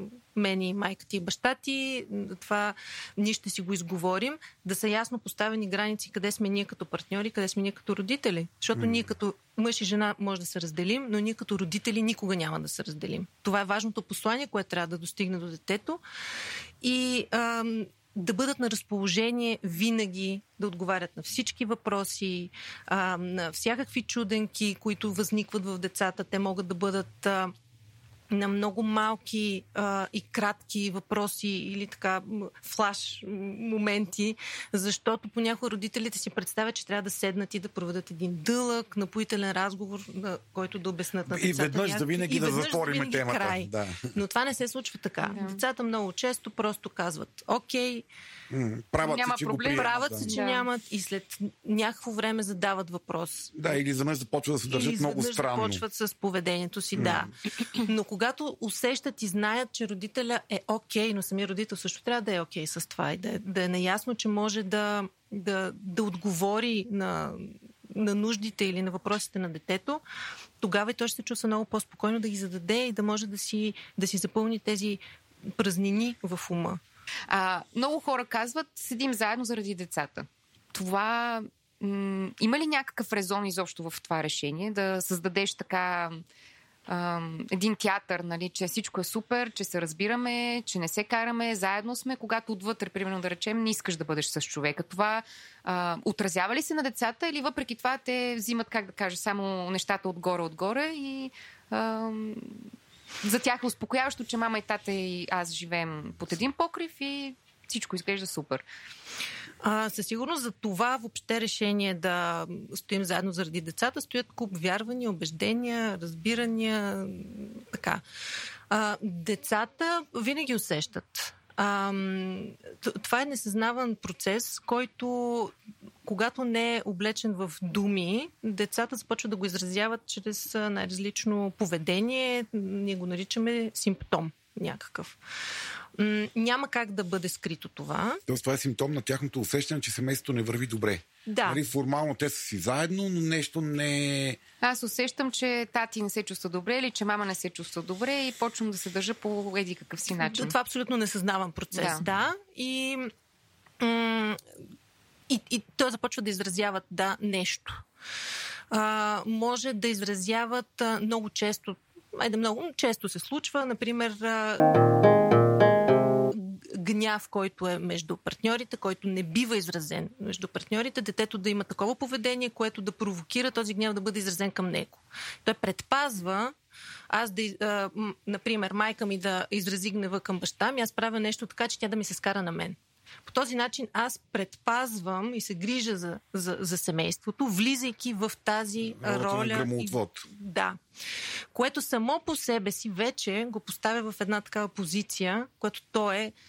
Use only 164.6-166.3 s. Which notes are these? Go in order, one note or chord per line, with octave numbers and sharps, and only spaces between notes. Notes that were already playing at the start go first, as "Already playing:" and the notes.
Already playing: D#3 A#3 C4
A#2
G#3
A#2
G#3
C3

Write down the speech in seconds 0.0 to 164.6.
мен и майка ти и баща ти, това ние ще си го изговорим, да са ясно поставени граници къде сме ние като партньори, къде сме ние като родители. Защото ние като мъж и жена може да се разделим, но ние като родители никога няма да се разделим. Това е важното послание, което трябва да достигне до детето. И ам, да бъдат на разположение винаги, да отговарят на всички въпроси, а, на всякакви чуденки, които възникват в децата. Те могат да бъдат а, на много малки а, и кратки въпроси или така флаш моменти, защото понякога родителите си представят, че трябва да седнат и да проведат един дълъг, напоителен разговор, на който да обяснат на И децата. веднъж някакви- завинаги и да затворим завинаги темата. Край. Да. Но това не се случва така. Да. Децата много често просто казват, окей, М, Правят Няма се, че проблем, го приемат. правят да. се, че Да. нямат и след някакво време задават въпрос. Да, или за мен започва да се държат Или много странно. започват с поведението си, да. Но когато усещат и знаят, че родителя е окей, но самия родител също трябва да е окей с това и да, е- да е наясно, че може да, да, да отговори на, на нуждите или на въпросите на детето, тогава и той ще се чувства много по-спокойно да ги зададе и да може да си, да си запълни тези празнини в ума. А, много хора казват, седим заедно заради децата. Това м- има ли някакъв резон изобщо в това решение? Да създадеш така един театър, нали, че всичко е супер, че се разбираме, че не се караме, заедно сме, когато отвътре, примерно да речем, не искаш да бъдеш с човека. Това а, отразява ли се на децата или въпреки това те взимат, как да кажа, само нещата отгоре-отгоре и ам, за тях е успокояващо, че мама и тата и аз живеем под един покрив и всичко изглежда супер. А, със сигурност за това въобще решение да стоим заедно заради децата стоят куп вярвания, убеждения, разбирания, така. А, децата винаги усещат. А, това е несъзнаван процес, който когато не е облечен в думи, децата започват да го изразяват чрез най-различно поведение. Ние го наричаме симптом някакъв. М, няма как да бъде скрито това. Тоест, това е симптом на тяхното усещане, че семейството не върви добре. Да. Нали, формално те са си заедно, но нещо не е... Аз усещам, че тати не се чувства добре или че мама не се чувства добре и почвам да се държа по еди какъв си начин. Да, това абсолютно несъзнаван процес, да. Да. да. И, м- и, и той започва да изразяват, да, нещо. А, може да изразяват а, много често Айде много често се случва, например,